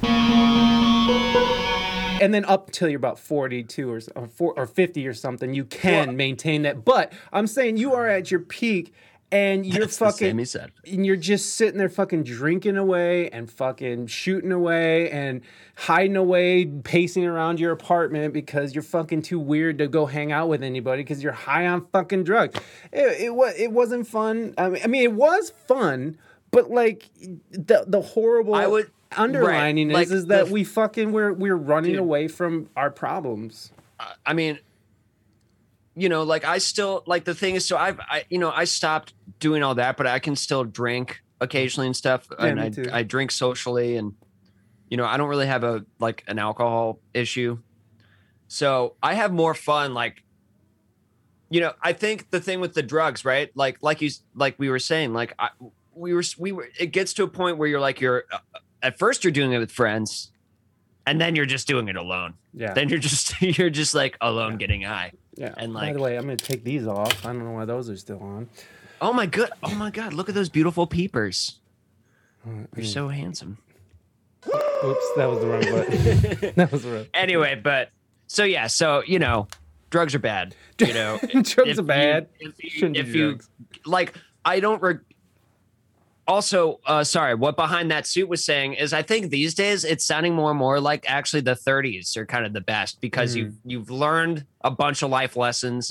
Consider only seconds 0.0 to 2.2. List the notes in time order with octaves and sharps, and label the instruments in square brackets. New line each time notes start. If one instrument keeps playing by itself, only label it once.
[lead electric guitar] C#3 [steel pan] A#3
[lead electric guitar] D#3
[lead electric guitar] C#3 [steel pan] A#3
[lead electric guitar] D#3 [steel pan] A#3
[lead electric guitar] F#3 [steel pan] A#3
[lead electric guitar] F#3 [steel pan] B4
[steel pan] B4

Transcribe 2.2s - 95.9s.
and then up till you're about 42 or, or 50 or something you can Well- maintain that but i'm saying you are at your peak and you're That's fucking and you're just sitting there fucking drinking away and fucking shooting away and hiding away pacing around your apartment because you're fucking too weird to go hang out with anybody because you're high on fucking drugs it, it, was, it wasn't fun I mean, I mean it was fun but like the the horrible I would- underlining right, is like is that the- we fucking we're we're running Dude. away from our problems. I mean, you know, like I still like the thing is, so I've, I, you know, I stopped doing all that, but I can still drink occasionally and stuff, and me I, too. I drink socially, and you know, I don't really have a like an alcohol issue, so I have more fun. Like, you know, I think the thing with the drugs, right? Like, like you, like we were saying, like I, we were, we were. It gets to a point where you're like, you're uh, at first you're doing it with friends, and then you're just doing it alone. Yeah. Then you're just you're just like alone getting high. yeah. and, like by the way, I'm gonna take these off. I don't know why those are still on. Oh my god! Oh my god! Look at those beautiful peepers. Mm. You're so handsome. Oops, that was the wrong button. that was the wrong. Anyway, but so yeah, so you know, drugs are bad. You know, Drugs If are bad. You, if you, if you like, I don't. Re- also, uh, sorry, what behind that suit was saying is, I think these days it's sounding more and more like actually the 30s are kind of the best because Mm. you've you've learned a bunch of life lessons.